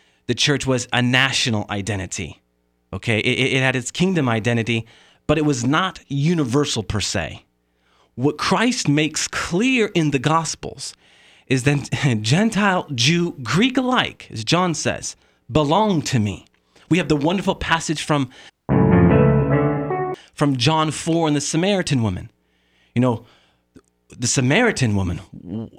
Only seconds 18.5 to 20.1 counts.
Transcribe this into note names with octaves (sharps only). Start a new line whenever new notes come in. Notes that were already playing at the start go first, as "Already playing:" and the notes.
C#2 F#2 A2
F2 A2 F3
C#2 A3 B4 E5
D3 C#4 E5
F#4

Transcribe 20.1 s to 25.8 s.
from John 4 and the Samaritan woman. You know, the Samaritan woman,